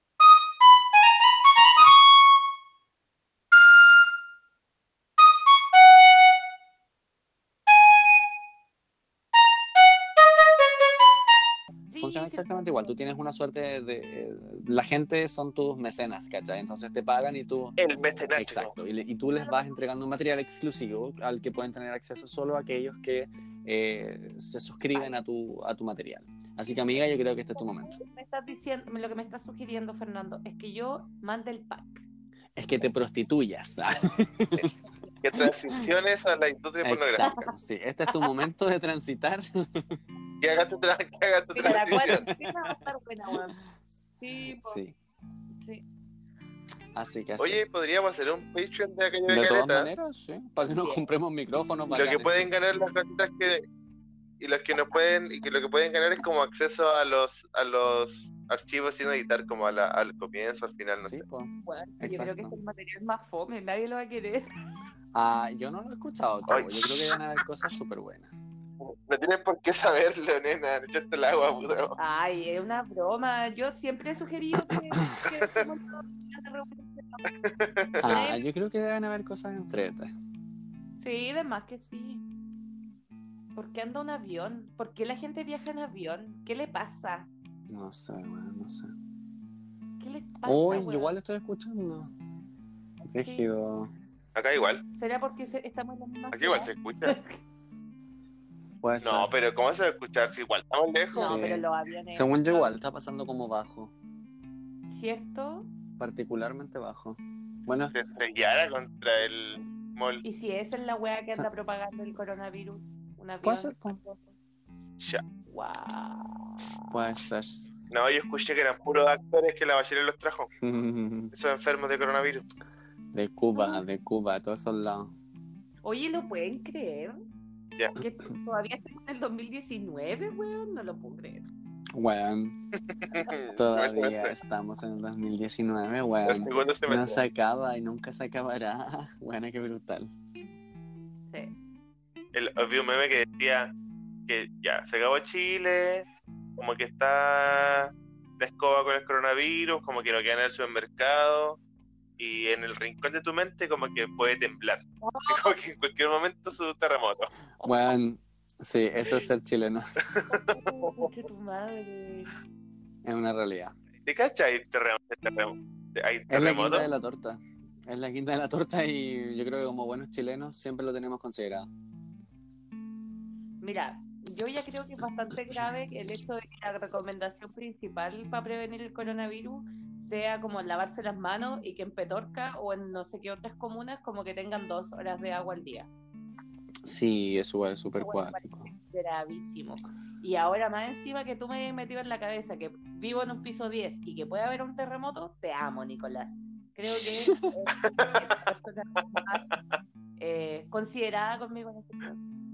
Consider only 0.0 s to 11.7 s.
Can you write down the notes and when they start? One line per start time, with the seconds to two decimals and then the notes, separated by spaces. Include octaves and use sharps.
0.20 D#6
0.61 B5
0.93 G#5
1.03 A#5
1.19 A#5
1.24 B5
1.44 C#6
1.56 A#5
1.65 B5
1.77 D#6
1.86 C#6
3.52 F6
5.18 D#6
5.46 C#6
5.73 F#5
7.67 G#5
9.34 A#5
9.75 F#5
10.17 D#5
10.37 D#5
10.59 C#5
10.80 C#5
10.99 B5
11.28 A#5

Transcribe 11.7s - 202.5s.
Sí, funciona sí, exactamente igual. Tú tienes una suerte de... eh, la gente son tus mecenas, ¿cachai? Entonces te pagan y tú... el mecenazgo Exacto, y, le- y tú les vas entregando un material exclusivo al que pueden tener acceso solo aquellos que eh, se suscriben a tu, a tu material. Así que amiga, yo creo que este es tu momento. Me estás diciendo, lo que me estás sugiriendo, Fernando, es que yo mande el pack. Es que te prostituyas. que transiciones a la industria pornográfica sí. Este es tu momento de transitar. que hagas tu, tra- que la cuarentena va a estar buena, weón. Sí, Sí, sí. así que así. oye podríamos hacer un Patreon de aquella de todas caleta maneras, sí. Para que nos compremos micrófonos. lo que pueden ganar las cositas que y los que no pueden y que lo que pueden ganar es como acceso a los a los archivos sin editar como a la- al comienzo al final no Sí, sé. Bueno, yo creo que es el material más fome, nadie lo va a querer. Ah, yo no lo he escuchado todo. Yo creo que van a haber cosas súper buenas. No tienes por qué saberlo nena echaste el agua puta. Ay, es una broma. Yo siempre he sugerido que, reunión. Ah, yo creo que deben haber cosas entretas. Sí, de más que sí. ¿Por qué anda un avión? ¿Por qué la gente viaja en avión? ¿Qué le pasa? No sé, weón, no sé. ¿Qué le pasa? Uy, weón? igual estoy escuchando. Rígido. acá igual ¿Será porque se- estamos en la misma aquí igual ciudad? se escucha Puede ser. No, pero ¿cómo se va a escuchar si igual estamos lejos? No, Sí. pero los aviones. Según yo igual, está pasando como bajo. ¿Cierto? Particularmente bajo. Bueno, Se estrellara contra el mall. Y si esa es la wea que anda propagando el coronavirus, un avión. Puede ser, po. Ya. Wow. puede ser. No, yo escuché que eran puros actores que la Bachelet los trajo. Esos enfermos de coronavirus. De Cuba, de Cuba, todos esos lados. Oye, ¿lo pueden creer? Ya. Que todavía estamos en el 2019, weón, no lo puedo creer. Weón, todavía estamos en el 2019, El weón. No se acaba y nunca se acabará. Bueno, qué brutal. Sí. El, un meme que decía que ya, se acabó Chile, como que está la escoba con el coronavirus, como que no queda en el supermercado, y en el rincón de tu mente como que puede temblar. Así como que en cualquier momento su terremoto. Weón, sí, eso es ser chileno. Oh, concha tu madre. Es una realidad. ¿Te cachai? Terremoto, terremoto. ¿Hay Es la terremoto? quinta de la torta. Es la quinta de la torta y yo creo que como buenos chilenos siempre lo tenemos considerado. Mira, yo ya creo que es bastante grave el hecho de que la recomendación principal para prevenir el coronavirus sea como lavarse las manos y que en Petorca o en no sé qué otras comunas como que tengan dos horas de agua al día. Sí, es igual, súper cuático. Gravísimo. Y ahora más encima que tú me has metido en la cabeza que vivo en un piso 10 y que puede haber un terremoto, te amo, Nicolás. Creo que es la persona más, eh, considerada conmigo en este caso.